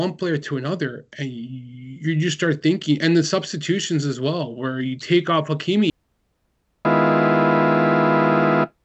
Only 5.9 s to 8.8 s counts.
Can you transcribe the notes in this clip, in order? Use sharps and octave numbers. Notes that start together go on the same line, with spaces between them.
D#3 G#3 B3 E4 F4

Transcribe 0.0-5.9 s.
one player to another, and you, you just start thinking, and the substitutions as well, where you take off Hakimi